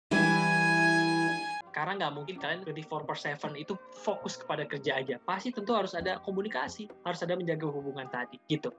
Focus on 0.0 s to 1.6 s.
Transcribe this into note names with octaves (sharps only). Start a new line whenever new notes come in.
E3 G3 E4 G#5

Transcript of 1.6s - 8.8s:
Karena nggak mungkin kalian 24 per 7 itu fokus kepada kerja aja. Pasti tentu harus ada komunikasi, harus ada menjaga hubungan tadi gitu.